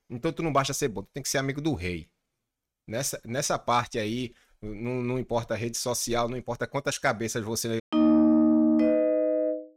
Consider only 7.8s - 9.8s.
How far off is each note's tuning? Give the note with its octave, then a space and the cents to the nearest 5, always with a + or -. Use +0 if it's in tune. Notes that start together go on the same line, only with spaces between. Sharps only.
A#3 +10 D#4 +0 D#5 -5
D#4 +0 B4 +35 D#5 +0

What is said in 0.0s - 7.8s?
Então tu não basta ser bom, tu tem que ser amigo do rei. Nessa, nessa parte aí, não, não importa a rede social, não importa quantas cabeças você